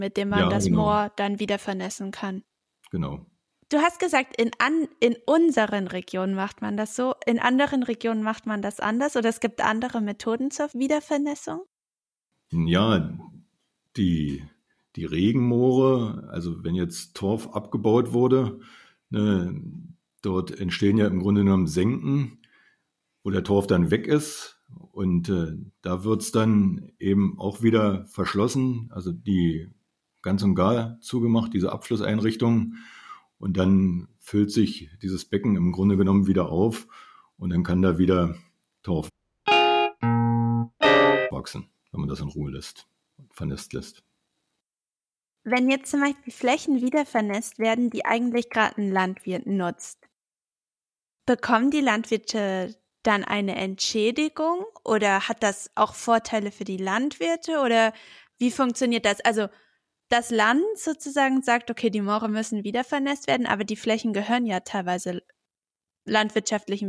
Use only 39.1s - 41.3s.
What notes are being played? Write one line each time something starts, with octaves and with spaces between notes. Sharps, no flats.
F4 G#4
A#2
C#3 D4 G4 C5 D#5